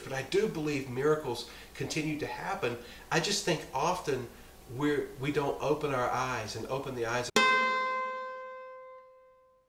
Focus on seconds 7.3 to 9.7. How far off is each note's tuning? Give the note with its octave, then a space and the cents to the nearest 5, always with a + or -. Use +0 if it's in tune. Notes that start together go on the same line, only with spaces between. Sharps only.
C5 -20